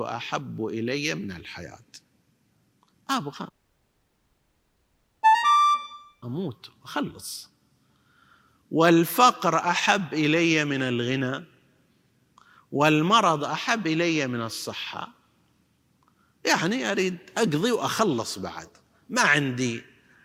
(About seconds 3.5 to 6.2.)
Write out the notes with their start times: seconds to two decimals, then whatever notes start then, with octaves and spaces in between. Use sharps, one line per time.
5.24 A5
5.34 A#5
5.44 D6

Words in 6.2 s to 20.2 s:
أموت وأخلص والفقر أحب إلي من الغنى والمرض أحب إلي من الصحة. يعني أريد أقضي وأخلص بعد. ما عندي